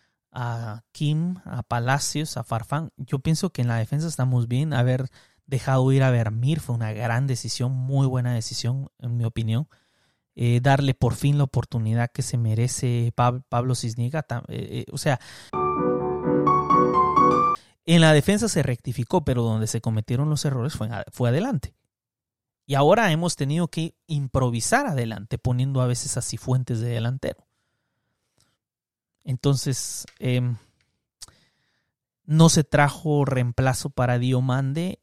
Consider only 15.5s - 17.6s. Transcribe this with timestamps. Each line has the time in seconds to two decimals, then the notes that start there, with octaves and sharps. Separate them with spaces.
15.53 D2 D6
15.76 D3 F#3 B3
16.00 D2
16.23 D3 F#3 B3
16.46 D2 C#6
16.70 D3 F#3 B3 C#6
16.93 D2 C6
17.16 D3 F#3 B3 C#6
17.31 D6